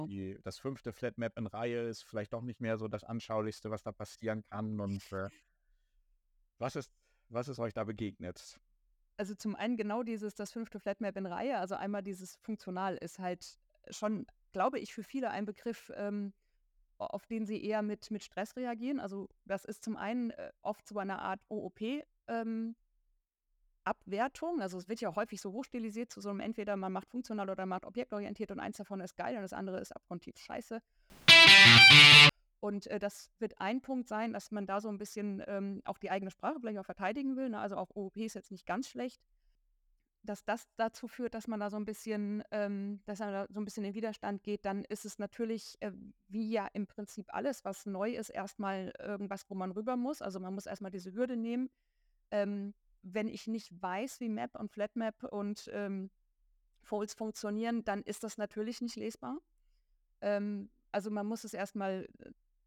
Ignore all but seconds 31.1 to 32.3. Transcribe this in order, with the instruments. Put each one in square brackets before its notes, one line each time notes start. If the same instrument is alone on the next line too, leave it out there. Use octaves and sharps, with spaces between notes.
[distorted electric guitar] E4
G3
A#2
G5
D3
D3